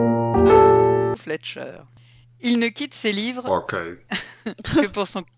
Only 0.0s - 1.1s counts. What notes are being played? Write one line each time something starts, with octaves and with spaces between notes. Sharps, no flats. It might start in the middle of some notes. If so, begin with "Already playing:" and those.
Already playing: A#2 A#4
A#2 G4
A4